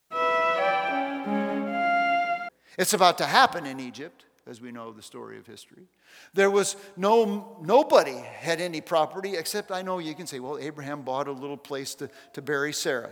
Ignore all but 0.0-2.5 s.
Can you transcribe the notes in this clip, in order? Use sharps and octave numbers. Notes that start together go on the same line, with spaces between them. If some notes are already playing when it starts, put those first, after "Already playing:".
B4 E5
D5 G5
C#4
G#3 C#4
F5